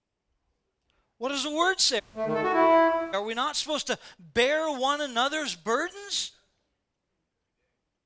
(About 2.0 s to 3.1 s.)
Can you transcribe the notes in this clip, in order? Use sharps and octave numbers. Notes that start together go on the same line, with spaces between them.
A3
D#3
A4
F#4
E4